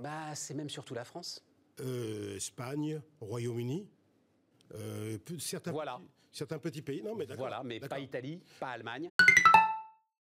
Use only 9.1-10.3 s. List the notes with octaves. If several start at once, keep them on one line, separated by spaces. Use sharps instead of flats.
F#6
C7
B6
E6
A5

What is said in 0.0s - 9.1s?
Bah, c'est même surtout la France. Euh, Espagne, Royaume-Uni. Euh, certains, voilà. Certains petits pays. Non, mais Voilà, mais pas Italie, pas Allemagne.